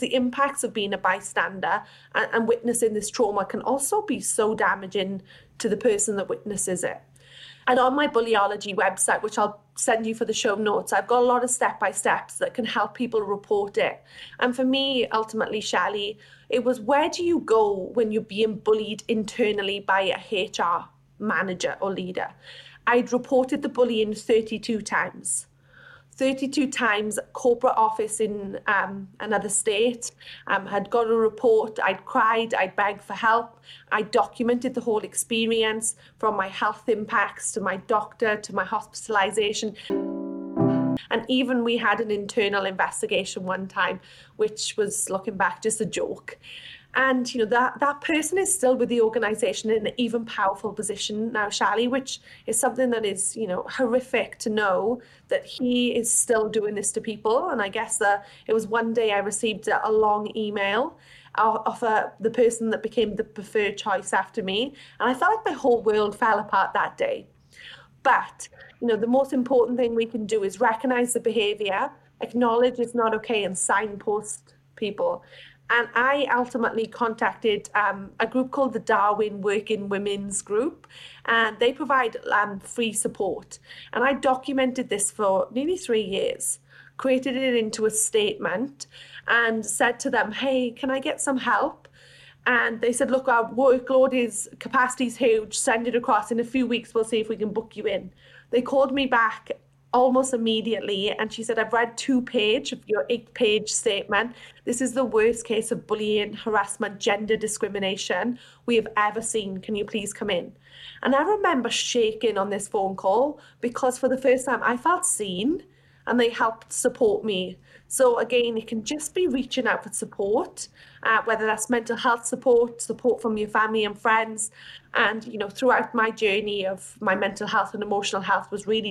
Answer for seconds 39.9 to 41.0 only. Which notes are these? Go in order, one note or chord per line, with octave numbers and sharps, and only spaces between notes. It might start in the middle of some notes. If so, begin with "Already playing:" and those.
Already playing: G3 C#4 E4
C3 E3 G3 C4 E4